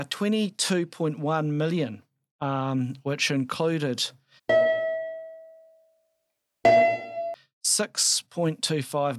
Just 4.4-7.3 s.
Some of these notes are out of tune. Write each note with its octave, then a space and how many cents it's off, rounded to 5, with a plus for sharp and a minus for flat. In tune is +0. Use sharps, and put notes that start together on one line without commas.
E5 -30
E5 +45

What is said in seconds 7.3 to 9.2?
6.25